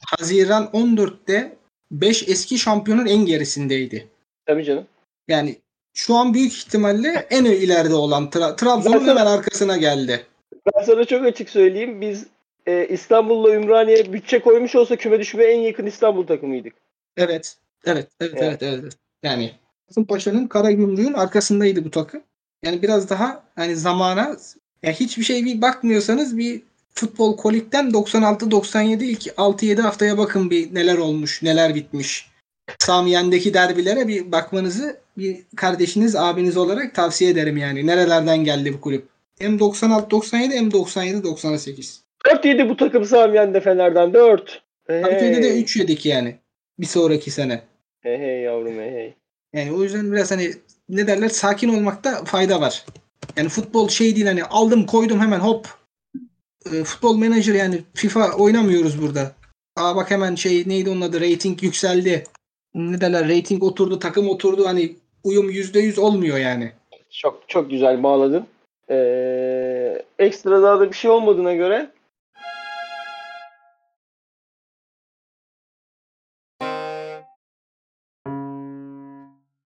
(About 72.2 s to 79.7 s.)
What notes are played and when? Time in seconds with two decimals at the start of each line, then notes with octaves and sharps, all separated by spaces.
72.37 F5 G#5
76.61 D#3 C4
78.26 C#3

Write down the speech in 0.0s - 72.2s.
Haziran 14'te 5 eski şampiyonun en gerisindeydi. Tabii canım. Yani şu an büyük ihtimalle en ileride olan Tra- Trabzon'un hemen arkasına geldi. Ben sana çok açık söyleyeyim. Biz e, İstanbul'la Ümraniye bütçe koymuş olsa küme düşmeye en yakın İstanbul takımıydık. Evet. Evet, evet, Evet. evet, evet. Yani Kasımpaşa'nın Karagümrük'ün arkasındaydı bu takım. Yani biraz daha hani zamana ya hiçbir şey bir bakmıyorsanız bir futbol kolikten 96-97 ilk 6-7 haftaya bakın bir neler olmuş, neler bitmiş. Samiyen'deki derbilere bir bakmanızı bir kardeşiniz, abiniz olarak tavsiye ederim yani. Nerelerden geldi bu kulüp? Hem 96-97 hem 97-98. 4 yedi bu takım Samiyen'de Fener'den 4. Hey, de 3 yedik yani. Bir sonraki sene. Hey, hey yavrum hey hey. Yani o yüzden biraz hani ne derler sakin olmakta fayda var. Yani futbol şey değil hani aldım koydum hemen hop. E, futbol menajer yani FIFA oynamıyoruz burada. Aa bak hemen şey neydi onun adı rating yükseldi. Ne derler rating oturdu takım oturdu hani uyum %100 olmuyor yani. Çok çok güzel bağladın. Ee, ekstra daha da bir şey olmadığına göre